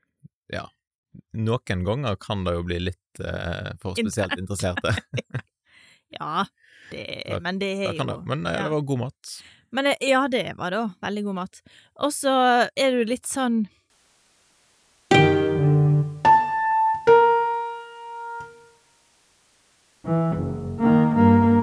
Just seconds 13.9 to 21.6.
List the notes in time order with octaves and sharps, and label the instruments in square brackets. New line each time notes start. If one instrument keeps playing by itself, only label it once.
[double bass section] F#2 D#3 [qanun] G4 G5
[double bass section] D3
[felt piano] A5
A#4
[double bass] E3
F#1
D#3 A#3
G2 A#3